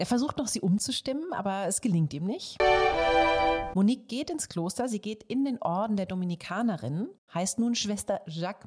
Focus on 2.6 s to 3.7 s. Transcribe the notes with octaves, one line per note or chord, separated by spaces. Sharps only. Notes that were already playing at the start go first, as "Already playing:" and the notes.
Already playing: F#4 A4 D5 G5
E4 B4 D5 G5